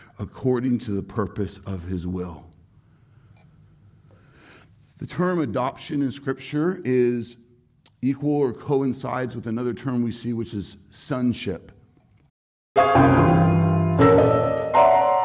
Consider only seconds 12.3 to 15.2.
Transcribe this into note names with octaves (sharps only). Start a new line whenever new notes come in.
G#4 C5 F5 C#6 D#6 G#6
F#1 C2 F#2 F4 G5
G2 E3 F4
D#1 C#4 A4 A#4 E6 A#6
D5 D#5
C#5 D5 E5 F#5 A#5 C6